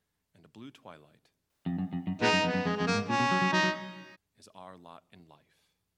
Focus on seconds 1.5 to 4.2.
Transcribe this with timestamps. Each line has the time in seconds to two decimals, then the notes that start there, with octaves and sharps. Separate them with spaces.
1.66 F2
1.78 F#2
1.93 F2
2.07 F#2
2.21 A#2 G#3 B3 D#4
2.33 F#2
2.43 F2 B3
2.54 F#2
2.65 F2 G#3
2.76 F2 G#3
2.87 F#2 A#3
2.94 G#2
3.09 A#2 C#4
3.20 B2
3.31 F#3
3.41 F#3
3.53 F#3 D#4
3.63 F#3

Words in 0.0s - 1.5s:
and a blue twilight